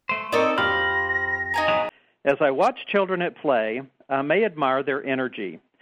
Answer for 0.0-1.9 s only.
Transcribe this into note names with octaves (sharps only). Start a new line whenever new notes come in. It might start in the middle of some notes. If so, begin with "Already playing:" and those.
A3 C5
C4 D#4 A4 A#4 C#5 D5
F2 G4 C5 F5 B5 F6 A#6
D#4 G#5 A#5
F#3 B3 G#4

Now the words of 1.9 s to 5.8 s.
As I watch children at play, I may admire their energy